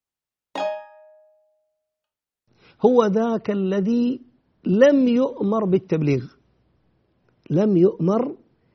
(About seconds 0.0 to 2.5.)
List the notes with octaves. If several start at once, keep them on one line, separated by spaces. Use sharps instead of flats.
D#5 G#5 A#5